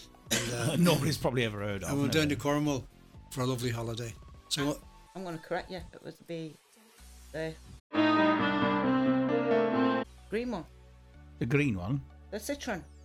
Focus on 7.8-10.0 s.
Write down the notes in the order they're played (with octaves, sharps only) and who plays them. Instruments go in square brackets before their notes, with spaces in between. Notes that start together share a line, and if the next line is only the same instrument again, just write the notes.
[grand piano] A2 [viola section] D#4
[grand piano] G3
[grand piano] C2 [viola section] D4
[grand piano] C2
[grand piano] C3 [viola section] C4
[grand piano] C3
[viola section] A#3 [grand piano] D4
[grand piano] A3
[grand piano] A#2 [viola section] C4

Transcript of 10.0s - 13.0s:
green one, the green one. the Citroen